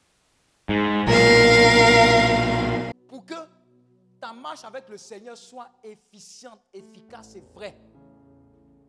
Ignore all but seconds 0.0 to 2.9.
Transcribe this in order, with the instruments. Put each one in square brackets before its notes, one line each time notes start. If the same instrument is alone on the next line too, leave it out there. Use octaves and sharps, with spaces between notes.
[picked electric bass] G#2
[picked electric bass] B1 A#2 [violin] A#4 F5